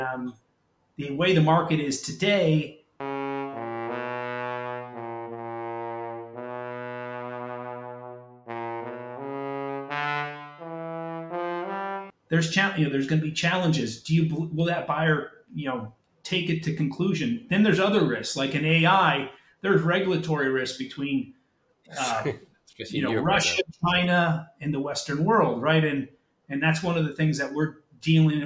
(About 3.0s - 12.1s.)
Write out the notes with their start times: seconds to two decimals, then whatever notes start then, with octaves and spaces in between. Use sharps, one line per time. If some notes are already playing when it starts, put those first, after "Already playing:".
Already playing: C#3
3.53 A#2
3.88 B2
4.94 A#2
5.29 A#2
6.35 B2
8.47 A#2
8.83 B2
9.18 C#3
9.89 D3
10.60 E3
11.30 F3
11.65 G3